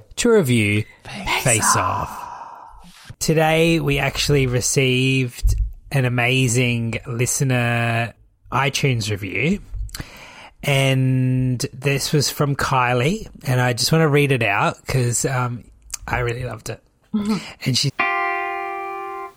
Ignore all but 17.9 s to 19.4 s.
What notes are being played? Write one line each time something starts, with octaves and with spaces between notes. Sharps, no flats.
F4 G4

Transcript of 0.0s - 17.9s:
to review Face, Off. Today we actually received an amazing listener iTunes review. And this was from Kylie, and I just want to read it out because um, I really loved it. And she